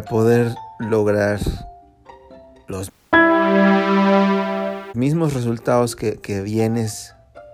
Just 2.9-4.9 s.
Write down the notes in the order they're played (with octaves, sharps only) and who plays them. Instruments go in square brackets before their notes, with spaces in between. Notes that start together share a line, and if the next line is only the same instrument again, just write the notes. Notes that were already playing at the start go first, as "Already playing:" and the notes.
[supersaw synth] G3 [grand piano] E4 G#6